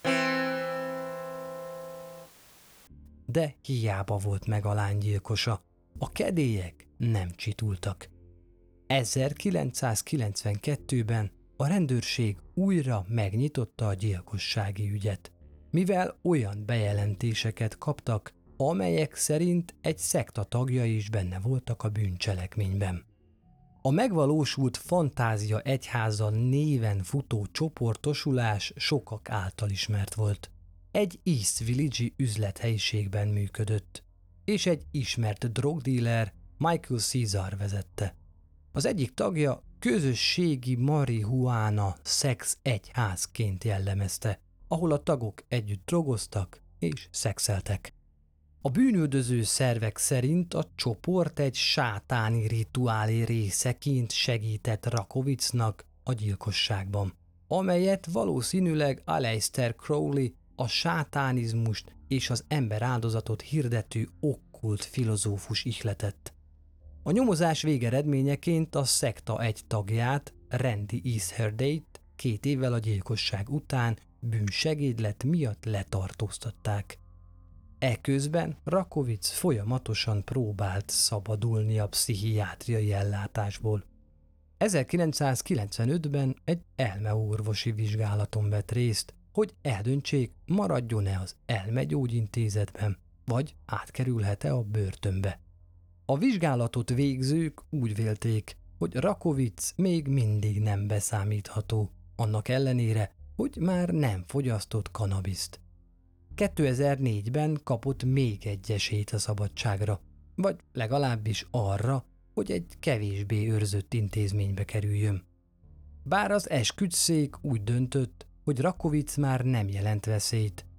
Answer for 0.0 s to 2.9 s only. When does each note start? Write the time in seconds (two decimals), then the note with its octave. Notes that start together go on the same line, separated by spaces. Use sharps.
0.04 E3 C4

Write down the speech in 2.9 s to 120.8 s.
De hiába volt meg a lánygyilkosa, a kedélyek nem csitultak. 1992-ben a rendőrség újra megnyitotta a gyilkossági ügyet, mivel olyan bejelentéseket kaptak, amelyek szerint egy szekta tagjai is benne voltak a bűncselekményben. A megvalósult fantázia egyháza néven futó csoportosulás sokak által ismert volt. Egy East Village üzlethelyiségben működött, és egy ismert drogdíler Michael Caesar vezette. Az egyik tagja közösségi marihuána szex egyházként jellemezte, ahol a tagok együtt drogoztak és szexeltek. A bűnöldöző szervek szerint a csoport egy sátáni rituálé részeként segített Rakovicnak a gyilkosságban, amelyet valószínűleg Aleister Crowley a sátánizmust és az ember áldozatot hirdető okkult filozófus ihletett. A nyomozás végeredményeként a szekta egy tagját, Randy Eastherday-t két évvel a gyilkosság után bűnsegédlet miatt letartóztatták. Eközben Rakovic folyamatosan próbált szabadulni a pszichiátriai ellátásból. 1995-ben egy elmeorvosi vizsgálaton vett részt, hogy eldöntsék, maradjon-e az elmegyógyintézetben, vagy átkerülhet-e a börtönbe. A vizsgálatot végzők úgy vélték, hogy Rakovic még mindig nem beszámítható, annak ellenére, hogy már nem fogyasztott kanabiszt. 2004-ben kapott még egy esélyt a szabadságra, vagy legalábbis arra, hogy egy kevésbé őrzött intézménybe kerüljön. Bár az esküdszék úgy döntött, hogy Rakovic már nem jelent veszélyt.